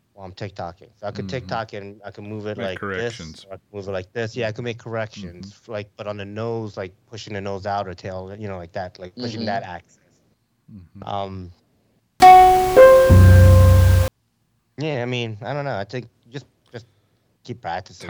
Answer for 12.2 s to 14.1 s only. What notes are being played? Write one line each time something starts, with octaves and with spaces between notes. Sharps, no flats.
F#4
C5
C2 F#2 F#3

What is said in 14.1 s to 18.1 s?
yeah, I mean, I don't know. I think just just keep practicing.